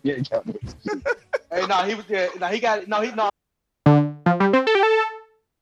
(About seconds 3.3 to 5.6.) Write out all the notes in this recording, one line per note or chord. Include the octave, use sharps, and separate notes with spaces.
D3
F3
G3
C4
A4
G4
A4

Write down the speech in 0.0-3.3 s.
He ain't got no excuse. Hey, no, he was yeah, no, he got no, he no.